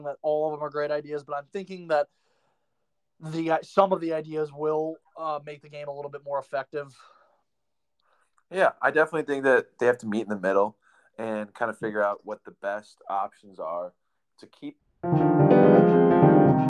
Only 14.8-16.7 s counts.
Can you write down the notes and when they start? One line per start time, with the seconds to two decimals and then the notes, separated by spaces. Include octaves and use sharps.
15.03 F3
15.12 D#3
15.20 D3 F3
15.39 D#3 G3
15.51 G3 B3
15.63 F3 G#3
15.74 F3 G#3
15.92 G#3 C4
16.10 F3 G#3
16.22 D#3 G3
16.34 D3 F3
16.46 C3 D#3